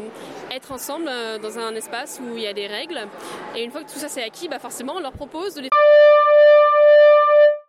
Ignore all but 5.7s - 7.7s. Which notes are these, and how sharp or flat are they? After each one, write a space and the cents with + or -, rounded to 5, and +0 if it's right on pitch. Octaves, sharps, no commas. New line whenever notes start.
D5 +15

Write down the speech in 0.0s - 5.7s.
être ensemble dans un espace où il y a des règles. Et une fois que tout ça c'est acquis, bah forcément, on leur propose de les